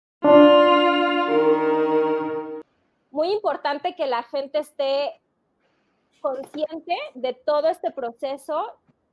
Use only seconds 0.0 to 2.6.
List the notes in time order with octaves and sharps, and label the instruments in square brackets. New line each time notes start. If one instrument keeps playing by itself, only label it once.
[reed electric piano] D4 [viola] F4
[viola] D#3 A#4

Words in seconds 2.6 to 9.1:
muy importante que la gente esté consciente de todo este proceso